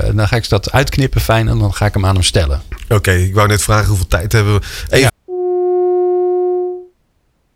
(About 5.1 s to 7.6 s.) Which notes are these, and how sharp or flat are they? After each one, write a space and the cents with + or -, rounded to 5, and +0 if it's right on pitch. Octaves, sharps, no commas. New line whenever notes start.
F#4 -45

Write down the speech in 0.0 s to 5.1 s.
dan ga ik dat uitknippen fijn. En dan ga ik hem aan hem stellen. Oké, ik wou net vragen hoeveel tijd hebben we. Eén Ja.